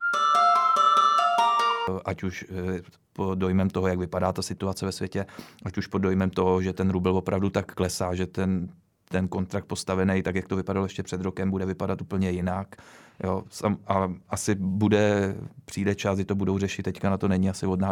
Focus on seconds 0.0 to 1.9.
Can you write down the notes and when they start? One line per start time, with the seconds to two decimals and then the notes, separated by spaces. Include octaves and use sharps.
0.01 F6
0.13 D5 E6
0.35 F5
0.55 C6
0.76 D5
0.97 D5
1.18 F5
1.38 A#5 D6
1.59 A#4
1.70 A#5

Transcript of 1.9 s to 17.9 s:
ať už eh, pod dojmem toho, jak vypadá ta situace ve světě, ať už pod dojmem toho, že ten rubel opravdu tak klesá, že ten ten kontrakt postavený, tak jak to vypadalo ještě před rokem, bude vypadat úplně jinak. Jo, a asi bude, přijde čas, kdy to budou řešit, teďka na to není asi vodná